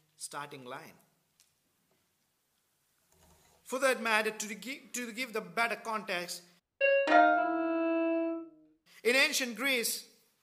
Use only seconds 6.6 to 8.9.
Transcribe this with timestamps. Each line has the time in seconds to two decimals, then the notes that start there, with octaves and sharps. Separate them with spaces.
6.81 C#5
7.07 D#3 D#4 F5
7.37 E4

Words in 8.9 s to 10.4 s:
in ancient Greece,